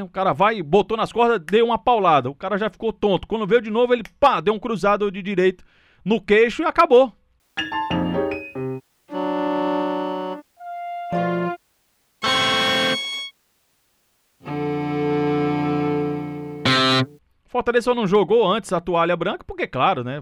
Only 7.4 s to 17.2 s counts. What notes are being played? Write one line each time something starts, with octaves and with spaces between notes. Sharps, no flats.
G#6 A6 F7
A5 C6
A#1 F2 D#4 F7
D#4 G4 G#4 C#5
D#7
C3
F#3 D4
F5
B2 F3 A3 F4 D5
A3 C4 C#6
F2 D3 A4
C3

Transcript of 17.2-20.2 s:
Fortaleza não jogou antes a toalha branca, porque, claro, né?